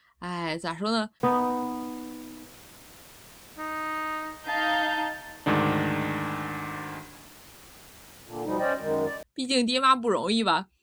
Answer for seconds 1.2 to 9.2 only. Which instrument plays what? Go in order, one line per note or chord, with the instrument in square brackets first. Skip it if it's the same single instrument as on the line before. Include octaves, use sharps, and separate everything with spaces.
[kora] B3 D#4
[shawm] D#4
[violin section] D#4 F5 G6 [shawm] A5
[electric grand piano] D2 G#2 D#3 D4
[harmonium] A#2 D3
B2 F3 G3 D#4
C#4 C5 D5 D#5 G5
F#2 D#3 G#3
D5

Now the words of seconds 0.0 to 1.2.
哎，咋说呢？